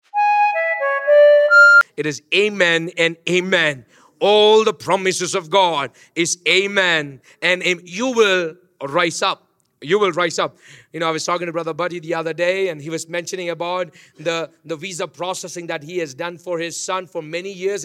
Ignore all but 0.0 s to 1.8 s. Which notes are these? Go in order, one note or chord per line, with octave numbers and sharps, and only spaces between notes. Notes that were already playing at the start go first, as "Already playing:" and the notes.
G#5
E5
C#5
D5
F6